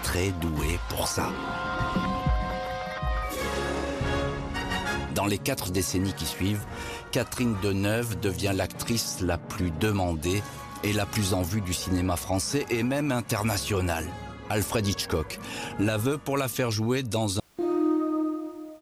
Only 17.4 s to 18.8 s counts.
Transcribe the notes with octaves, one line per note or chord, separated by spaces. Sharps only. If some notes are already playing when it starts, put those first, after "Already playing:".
D#4 F4 D#5